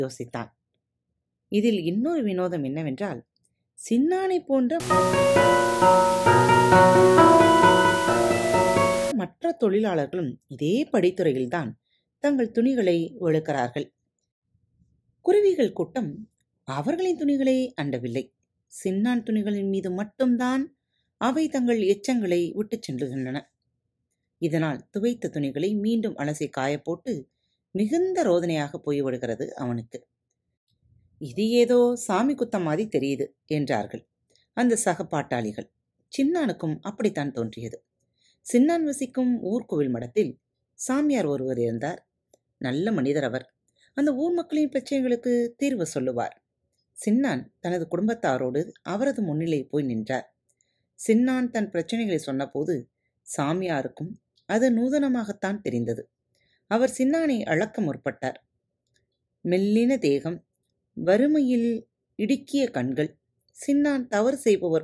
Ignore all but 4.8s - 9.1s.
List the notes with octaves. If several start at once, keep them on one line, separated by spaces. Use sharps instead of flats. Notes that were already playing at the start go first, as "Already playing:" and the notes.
Already playing: B2
F#3 D#5
C#5
A#2 B4
F#3
B2 A#4
A#4
F#3 F#4
F#4
A#2 E4
B4
F#3 B4
B4
A#2 E5
E5
F#3 E5
C#5